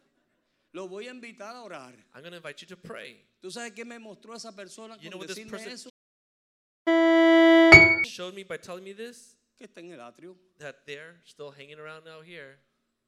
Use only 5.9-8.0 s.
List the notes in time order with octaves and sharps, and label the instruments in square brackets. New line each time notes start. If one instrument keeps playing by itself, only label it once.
[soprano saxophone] E4
[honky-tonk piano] C#7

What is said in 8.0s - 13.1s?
showed me by telling me this? Que está en el atrio. That they're still hanging around out here.